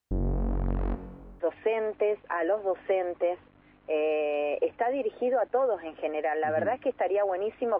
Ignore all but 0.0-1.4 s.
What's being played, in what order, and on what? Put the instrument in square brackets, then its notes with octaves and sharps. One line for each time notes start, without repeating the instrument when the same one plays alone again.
[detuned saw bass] F#1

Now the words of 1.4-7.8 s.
docentes, a los docentes. Eh, está dirigido a todos en general. La verdad es que estaría buenísimo